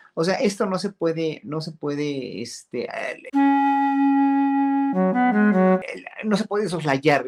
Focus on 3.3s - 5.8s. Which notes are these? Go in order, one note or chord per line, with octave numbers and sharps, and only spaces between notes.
C#4
F#3
B3
G#3
F#3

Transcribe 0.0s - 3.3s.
O sea, esto no se puede, no se puede, este,